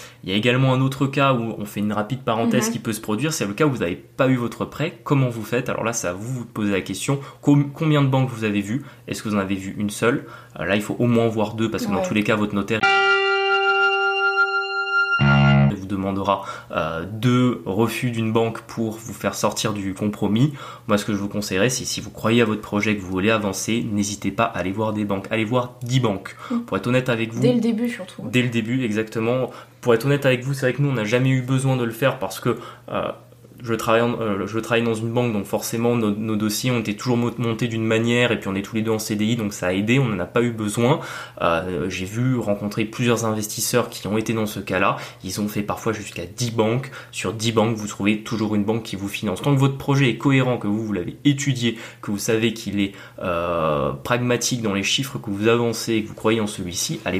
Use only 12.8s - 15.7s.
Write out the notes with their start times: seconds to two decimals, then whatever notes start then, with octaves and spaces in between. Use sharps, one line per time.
12.83 G4 F6
15.21 C#2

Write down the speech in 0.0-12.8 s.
Il y a également un autre cas où on fait une rapide parenthèse Mhm. qui peut se produire, c'est le cas où vous n'avez pas eu votre prêt. Comment vous faites? Alors là, c'est à vous vous de poser la question. Com- combien de banques vous avez vu Est-ce que vous en avez vu une seule? Là, il faut au moins voir deux parce que dans tous les cas, votre notaire